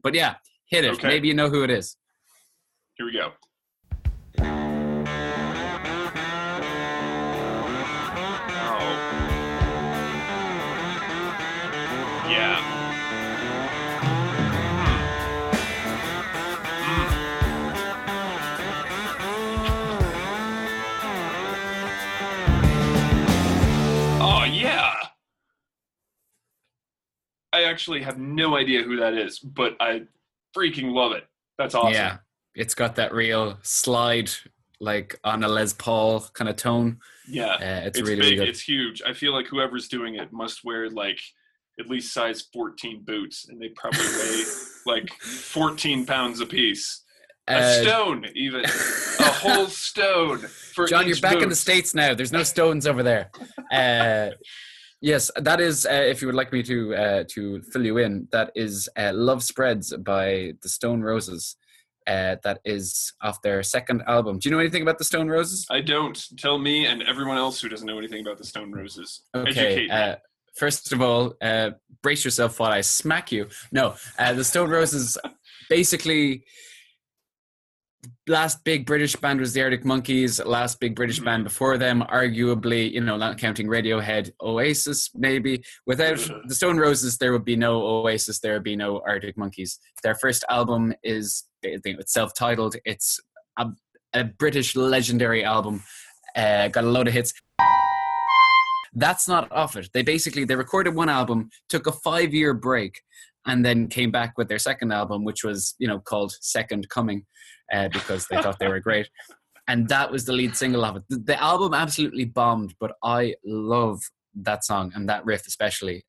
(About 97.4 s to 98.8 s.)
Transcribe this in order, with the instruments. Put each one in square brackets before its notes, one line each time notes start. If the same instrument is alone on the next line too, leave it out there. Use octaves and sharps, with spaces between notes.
[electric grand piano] G5 A#5 B5
[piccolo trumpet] C6